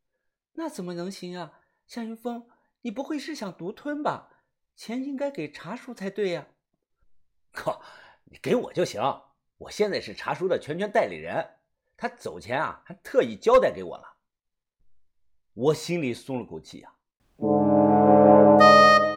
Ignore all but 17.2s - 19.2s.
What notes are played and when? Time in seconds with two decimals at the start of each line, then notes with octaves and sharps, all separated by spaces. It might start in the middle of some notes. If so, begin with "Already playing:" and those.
17.42 G#2 D3
18.60 D#5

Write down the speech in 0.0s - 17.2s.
那怎么能行啊，夏云峰，你不会是想独吞吧？钱应该给茶叔才对呀。靠，你给我就行，我现在是茶叔的全权代理人，他走前啊还特意交代给我了。我心里松了口气啊，